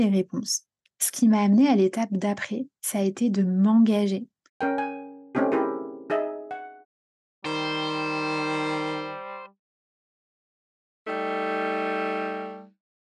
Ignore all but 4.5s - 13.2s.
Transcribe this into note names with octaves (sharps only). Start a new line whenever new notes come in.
C#4 A#4 G5
G#5
A3 C4 C#4 D#4 G4
E4 G4 G#4 A#4
D#4 G#4 D#5 E5
F#5
D#3 G3 C5
G3 A3 D#4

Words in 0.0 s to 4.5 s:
les réponses, ce qui m'a amené à l'étape d'après, ça a été de m'engager